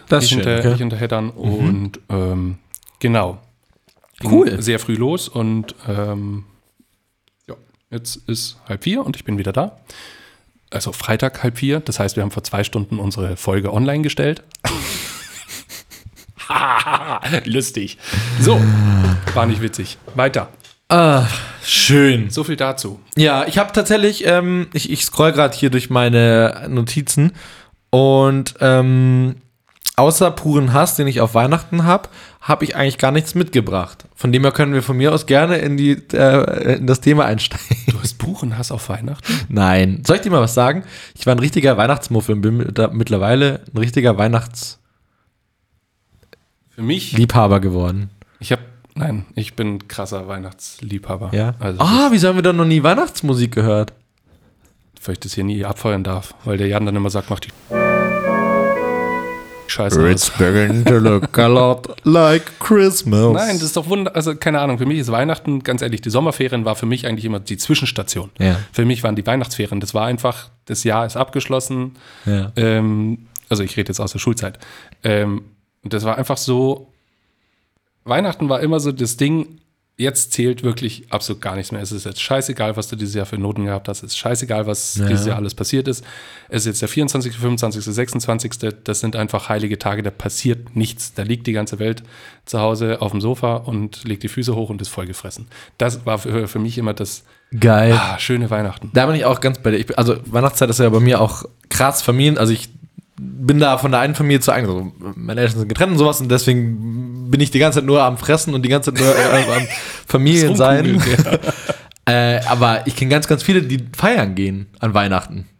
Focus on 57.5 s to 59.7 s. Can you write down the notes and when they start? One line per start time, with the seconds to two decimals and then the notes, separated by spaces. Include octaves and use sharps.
57.70 E2 B2 F#3 A3 D5
58.22 E2 C#3 F#3 A3 C#5
58.75 A2 F#3 B3 B4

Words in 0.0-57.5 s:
Das ist ich, schön, hinter, okay. Mhm. ich hinterher dann. Und ähm, genau. Ging Cool. Sehr früh los und ähm, ja, jetzt ist halb vier und ich bin wieder da. Also Freitag halb vier. Das heißt, wir haben vor zwei Stunden unsere Folge online gestellt. Lustig. So, war nicht witzig. Weiter. Ah, schön. So viel dazu. Ja, ich habe tatsächlich, ähm, ich, ich scroll gerade hier durch meine Notizen und ähm, außer puren Hass, den ich auf Weihnachten habe, habe ich eigentlich gar nichts mitgebracht. Von dem her können wir von mir aus gerne in, die, äh, in das Thema einsteigen. Du hast Buchenhass auf Weihnachten? Nein. Soll ich dir mal was sagen? Ich war ein richtiger Weihnachtsmuffel und bin mit- da- mittlerweile ein richtiger Weihnachtsliebhaber Für mich, geworden. ich habe, nein, ich bin krasser Weihnachtsliebhaber. Ja. Also, ah, wieso haben wir dann noch nie Weihnachtsmusik gehört? Weil ich das hier nie abfeuern darf, weil der Jan dann immer sagt, mach die